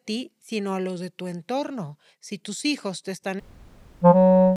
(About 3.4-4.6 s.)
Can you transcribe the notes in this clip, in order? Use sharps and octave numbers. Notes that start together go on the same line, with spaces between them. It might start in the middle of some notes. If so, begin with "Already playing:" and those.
F3
F#3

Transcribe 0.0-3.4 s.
ti, sino a los de tu entorno. Si tus hijos te están